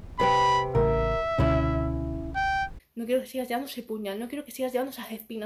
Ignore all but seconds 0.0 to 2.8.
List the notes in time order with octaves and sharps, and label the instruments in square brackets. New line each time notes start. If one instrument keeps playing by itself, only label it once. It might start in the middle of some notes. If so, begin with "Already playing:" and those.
[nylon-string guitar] C3 B4 G5 [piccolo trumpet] B5
[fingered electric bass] A1 A2 C#3 [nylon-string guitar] A#4 [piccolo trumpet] E5
[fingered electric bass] C#2 B2 D3 [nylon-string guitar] C#4 E4
[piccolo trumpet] G5